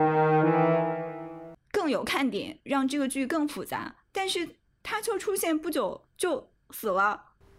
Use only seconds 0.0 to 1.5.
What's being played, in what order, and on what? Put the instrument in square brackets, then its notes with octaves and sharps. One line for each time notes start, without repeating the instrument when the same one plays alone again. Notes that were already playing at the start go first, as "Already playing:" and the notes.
Already playing: [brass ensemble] D#3
E3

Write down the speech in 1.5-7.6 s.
更有看点，让这个剧更复杂。但是他就出现不久就死了，